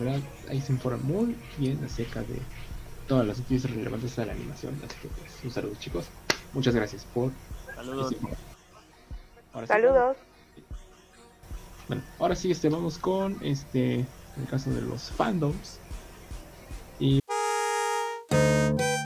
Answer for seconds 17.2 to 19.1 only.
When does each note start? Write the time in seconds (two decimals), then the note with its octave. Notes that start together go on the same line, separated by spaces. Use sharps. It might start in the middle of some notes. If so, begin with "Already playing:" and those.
17.30 G#4 A#4
18.31 D2 D#4
18.79 B4 G5